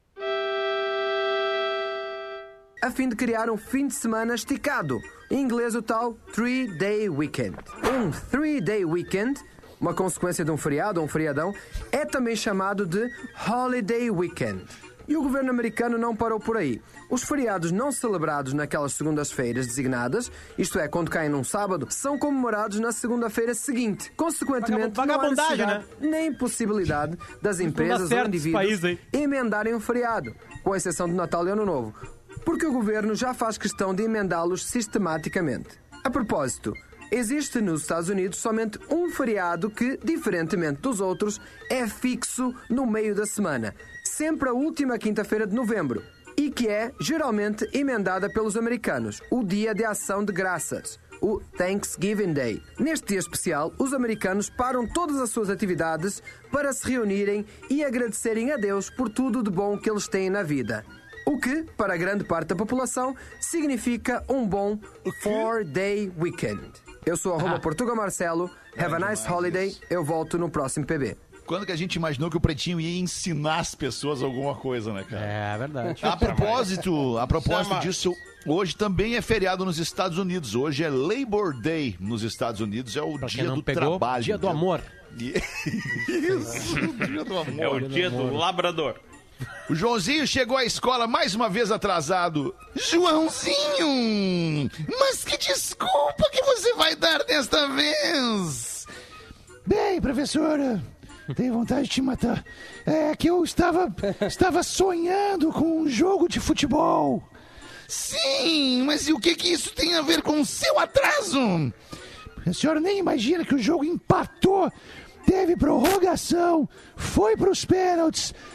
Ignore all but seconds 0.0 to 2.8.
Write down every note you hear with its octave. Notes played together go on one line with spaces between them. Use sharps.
G4 E5